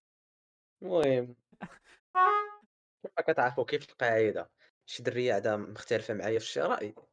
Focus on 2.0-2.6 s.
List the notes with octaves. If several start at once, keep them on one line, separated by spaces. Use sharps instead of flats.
F#4
G#4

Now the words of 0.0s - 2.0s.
المهم.